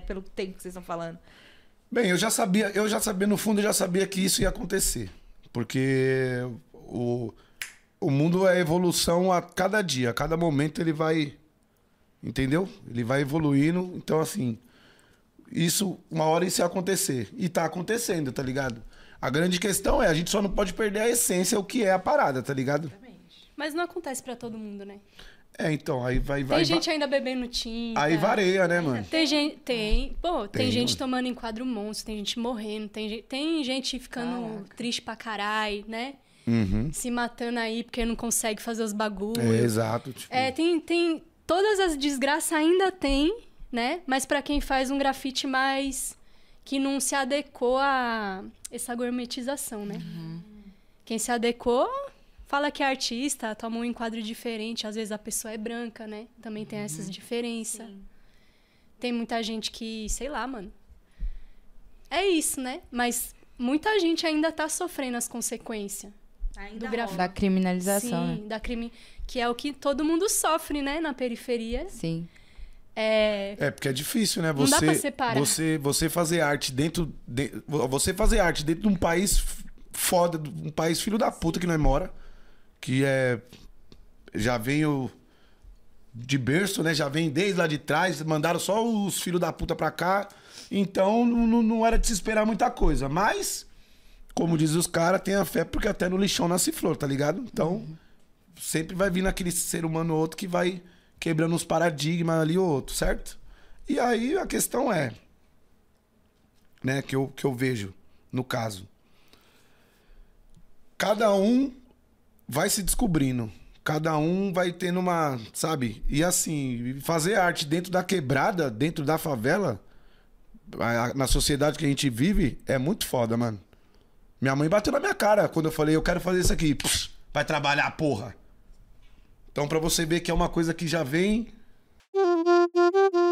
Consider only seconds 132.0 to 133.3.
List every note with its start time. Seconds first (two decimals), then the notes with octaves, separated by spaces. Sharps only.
132.14 G4
132.24 F4
132.35 E4
132.44 F4
132.74 F4
132.93 G4
133.13 F4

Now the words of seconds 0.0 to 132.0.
Pelo tempo que vocês estão falando. Bem, eu já sabia, eu já sabia, no fundo, eu já sabia que isso ia acontecer. Porque o, o mundo é evolução a cada dia, a cada momento ele vai. Entendeu? Ele vai evoluindo. Então, assim, isso, uma hora isso ia acontecer. E tá acontecendo, tá ligado? A grande questão é, a gente só não pode perder a essência, o que é a parada, tá ligado? Mas não acontece pra todo mundo, né? É, então, aí vai. vai Tem gente ainda bebendo tinta. Aí vareia, né, mano? Tem gente. Tem. Pô, tem, Tem, gente mano. tomando enquadro monstro, tem gente morrendo, tem, gen- tem gente ficando triste pra caralho, né? Uhum. Se matando aí porque não consegue fazer os bagulhos. É, exato. Tipo, É, tem, tem. Todas as desgraças ainda tem, né? Mas pra quem faz um grafite mais. que não se adequou a essa gourmetização, né? Quem se adequou. Fala que é artista, toma um enquadro diferente. Às vezes a pessoa é branca, né? Também tem essas diferenças. Tem muita gente que, sei lá, mano. É isso, né? Mas muita gente ainda tá sofrendo as consequências. Ainda Do grafite. Da criminalização, Sim, né? da crime. Que é o que todo mundo sofre, né? Na periferia. Sim. É. É, porque é difícil, né? Não Você, dá pra separar. Você, você fazer arte dentro. De, você fazer arte dentro de um país foda, um país filho da puta que nós mora. Que é. Já veio de berço, né? Já vem desde lá de trás. Mandaram só os filhos da puta pra cá. Então não, não- era de se esperar muita coisa. Mas, como diz os caras, tenha fé, porque até no lixão nasce flor, tá ligado? Então, sempre vai vir naquele ser humano ou outro que vai quebrando os paradigmas ali ou outro, certo? E aí a questão é, né, que eu, que eu vejo no caso. cada um vai se descobrindo. Cada um vai tendo uma, sabe? E assim, fazer arte dentro da quebrada, dentro da favela, na sociedade que a gente vive, é muito foda, mano. Minha mãe bateu na minha cara quando eu falei, eu quero fazer isso aqui. Vai trabalhar, porra. Então, pra você ver que é uma coisa que já vem